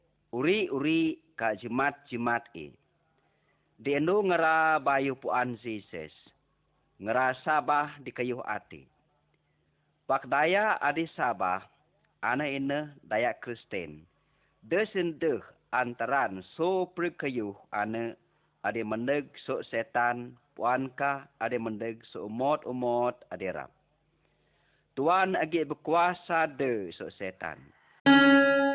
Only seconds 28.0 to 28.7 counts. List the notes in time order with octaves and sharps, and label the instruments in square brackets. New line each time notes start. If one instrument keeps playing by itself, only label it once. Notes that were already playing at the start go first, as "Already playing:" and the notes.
[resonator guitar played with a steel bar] C#4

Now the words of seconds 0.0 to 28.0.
uri-uri ka jimat-jimat i. Di enu ngera bayu puan Jesus, ngera sabah di kayuh ati. Pak daya adi sabah, ana ina daya Kristen. Desin antaran so kayuh ana adi meneg so setan puan ka ade mendeg seumot-umot adera. Tuan agi berkuasa de so setan.